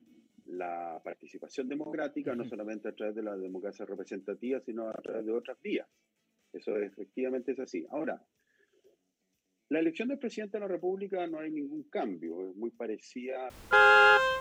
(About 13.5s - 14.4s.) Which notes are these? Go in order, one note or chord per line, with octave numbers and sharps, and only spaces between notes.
G#4 C5 F6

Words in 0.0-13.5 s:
la participación democrática, no solamente a través de la democracia representativa, sino a través de otras vías. Eso efectivamente es así. Ahora, la elección del presidente de la República no hay ningún cambio, es muy parecida a